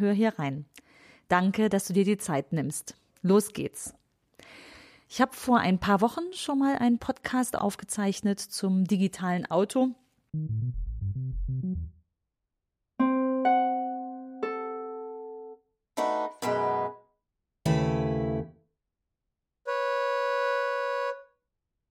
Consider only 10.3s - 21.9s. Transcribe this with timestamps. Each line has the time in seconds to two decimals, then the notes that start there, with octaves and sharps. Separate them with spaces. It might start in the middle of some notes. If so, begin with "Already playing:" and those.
10.34 D#3
10.49 A2
10.62 B2
10.74 E1
10.86 A1
11.01 G2
11.15 C3
11.32 F1
11.48 C3
11.63 F#3
11.75 E2
12.99 C4
13.45 F#5
14.43 A4
15.97 A3 D4 D#4 F#4 B4
16.42 F#2 B2 G#3 B4
17.65 D#2 C#3 A3 E4 B4 E5
19.67 B4 C#5